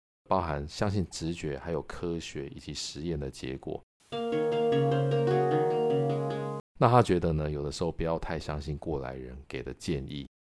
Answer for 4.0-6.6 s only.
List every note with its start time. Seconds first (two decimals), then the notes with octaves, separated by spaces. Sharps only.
4.12 A#3 F5
4.32 D#3 C#5
4.52 A#3 F5
4.72 C#3 C#5
4.91 C#3 C5
5.11 A#3 A#4
5.27 F#3 F#4 G#4
5.51 D#3
5.70 A#3
5.90 C#3
6.10 G#3
6.30 G#3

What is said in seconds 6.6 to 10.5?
那他觉得呢，有的时候不要太相信过来人给的建议。